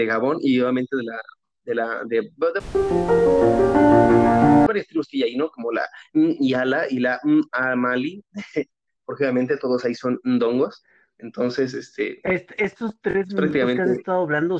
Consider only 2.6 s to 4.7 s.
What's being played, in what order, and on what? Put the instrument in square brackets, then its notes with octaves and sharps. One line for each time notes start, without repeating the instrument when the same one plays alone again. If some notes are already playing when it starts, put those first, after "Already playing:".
[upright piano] G4
F3
A#4
C#4
A#2
G4
D4
A#2
A#2
A#3
D3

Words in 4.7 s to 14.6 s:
varias tribus que hay ¿no? Como la Yala y la Amali, porque obviamente todos ahí son ndongos. Entonces, este. estos tres minutos que has estado hablando,